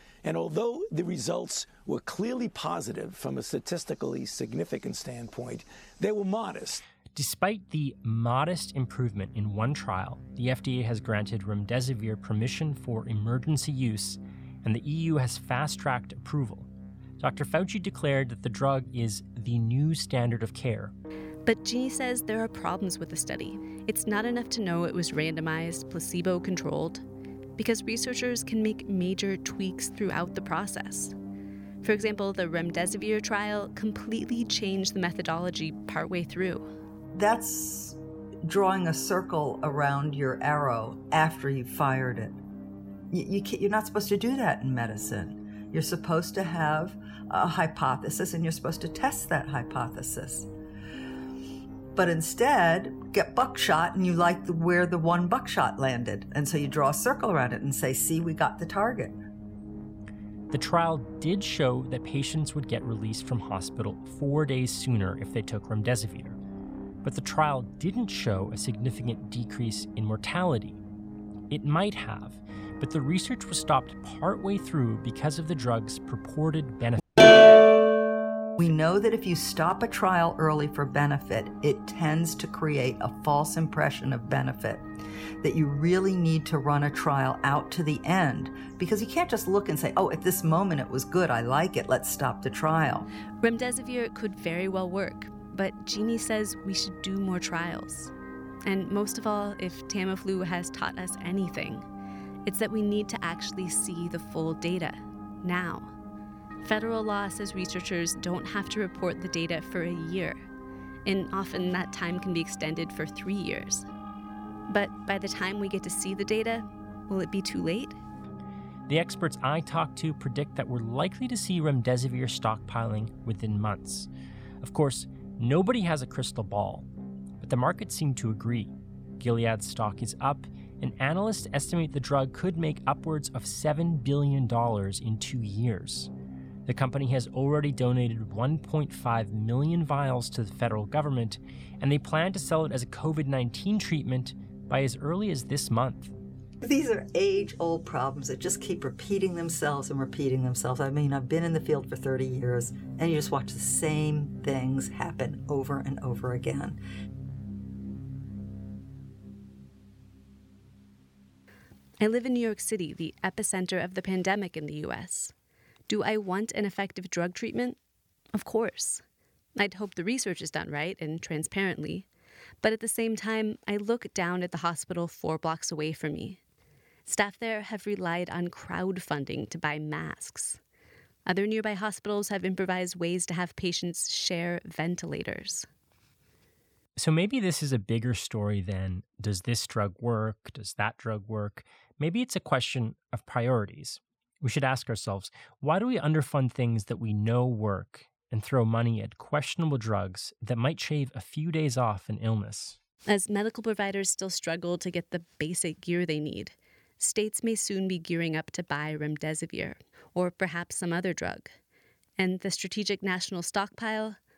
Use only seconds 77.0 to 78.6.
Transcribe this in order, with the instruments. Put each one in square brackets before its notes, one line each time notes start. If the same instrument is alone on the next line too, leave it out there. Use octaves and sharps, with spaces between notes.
[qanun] A3 D5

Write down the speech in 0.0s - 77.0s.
And although the results were clearly positive from a statistically significant standpoint, they were modest. Despite the modest improvement in one trial, the FDA has granted remdesivir permission for emergency use, and the EU has fast tracked approval. Dr. Fauci declared that the drug is the new standard of care. But Jeannie says there are problems with the study. It's not enough to know it was randomized, placebo controlled, because researchers can make major tweaks throughout the process. For example, the remdesivir trial completely changed the methodology partway through that's drawing a circle around your arrow after you've fired it. You, you are not supposed to do that in medicine. You're supposed to have a hypothesis and you're supposed to test that hypothesis. But instead, get buckshot and you like the, where the one buckshot landed. And so you draw a circle around it and say, see, we got the target. The trial did show that patients would get released from hospital four days sooner if they took remdesivir but the trial didn't show a significant decrease in mortality. It might have, but the research was stopped partway through because of the drug's purported benefit.